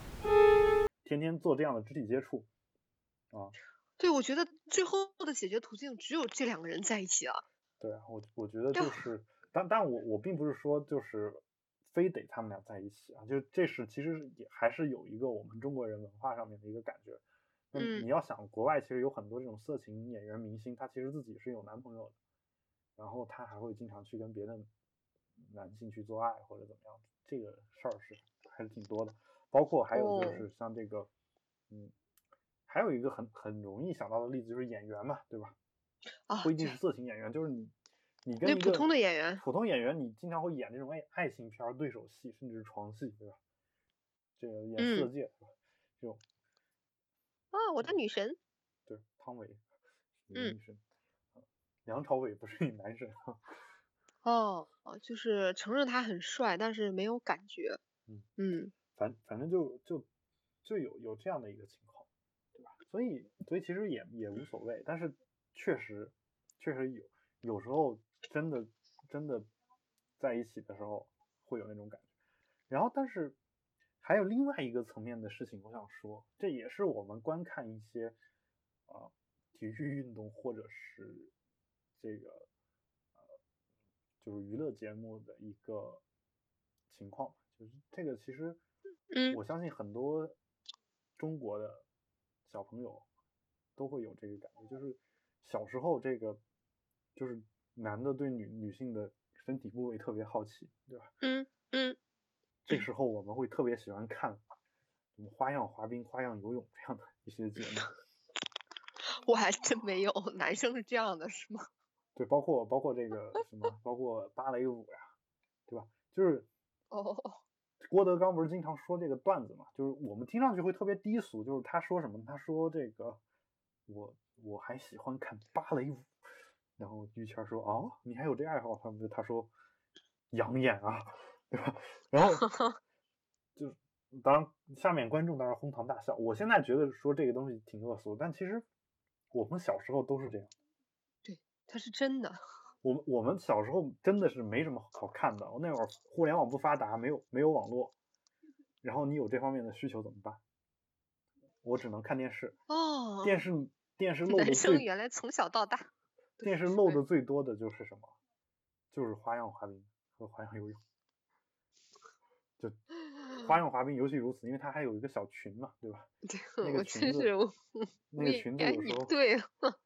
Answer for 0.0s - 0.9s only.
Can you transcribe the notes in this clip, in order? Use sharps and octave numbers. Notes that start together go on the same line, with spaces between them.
G#4 A4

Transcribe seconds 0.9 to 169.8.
天天做这样的肢体接触啊。对，我觉得最后的解决途径只有这两个人在一起啊。对啊，我我觉得就是，但但我我并不是说就是非得他们俩在一起啊，就这是其实也还是有一个我们中国人文化上面的一个感觉。嗯。你要想国外其实有很多这种色情演员明星，他其实自己是有男朋友的，然后他还会经常去跟别的男性去做爱或者怎么样，这个事儿是还是挺多的。包括还有就是像这个，嗯。还有一个很很容易想到的例子就是演员嘛，对吧？啊，不一定是色情演员，就是你，你跟一个普通的演员，普通演员，你经常会演这种爱爱情片、对手戏，甚至是床戏，对吧？这个演色戒，是吧？这种啊，我的女神，对，汤唯，女神，梁朝伟不是你男神哦哦，就是承认他很帅，但是没有感觉，嗯嗯，反反正就就就有有这样的一个情况。对吧？所以，所以其实也也无所谓，但是确实，确实有有时候真的真的在一起的时候会有那种感觉。然后，但是还有另外一个层面的事情，我想说，这也是我们观看一些啊体育运动或者是这个呃就是娱乐节目的一个情况，就是这个其实，我相信很多中国的。小朋友都会有这个感觉，就是小时候这个就是男的对女女性的身体部位特别好奇，对吧？嗯嗯。这时候我们会特别喜欢看什么花样滑冰、花样游泳这样的一些节目。我还真没有，男生是这样的，是吗？对，包括包括这个什么，包括芭蕾舞呀，对吧？就是哦。郭德纲不是经常说这个段子嘛？就是我们听上去会特别低俗，就是他说什么？他说这个我我还喜欢看芭蕾舞，然后于谦说哦，你还有这爱好？他们就他说养眼啊，对吧？然后就当然下面观众当然哄堂大笑。我现在觉得说这个东西挺恶俗，但其实我们小时候都是这样。对，他是真的。我们我们小时候真的是没什么好看的。我那会儿互联网不发达，没有没有网络，然后你有这方面的需求怎么办？我只能看电视。哦。电视电视漏的最原来从小到大，电视漏的最多的就是什么？就是花样滑冰和花样游泳。就花样滑冰尤其如此，因为它还有一个小群嘛，对吧？那个裙子，那个裙子有时候对，